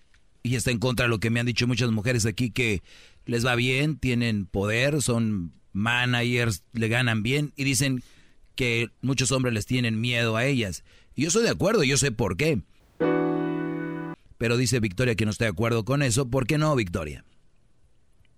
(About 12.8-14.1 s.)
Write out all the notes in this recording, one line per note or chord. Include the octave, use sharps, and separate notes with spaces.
E3 B3 D4 F#4